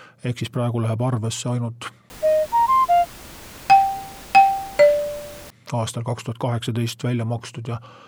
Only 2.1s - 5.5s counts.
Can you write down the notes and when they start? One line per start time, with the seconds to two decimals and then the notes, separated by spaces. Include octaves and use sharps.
2.23 D#5
2.52 A#5
2.68 C6
2.88 F5
3.70 G5
4.35 G5
4.79 D5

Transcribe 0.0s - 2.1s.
ehk siis praegu läheb arvesse ainult